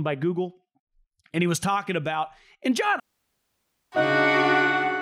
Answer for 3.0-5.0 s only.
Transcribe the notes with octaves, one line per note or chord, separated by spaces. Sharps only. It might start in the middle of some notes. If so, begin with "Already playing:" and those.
C#3 D4 D#4 F#4 F#5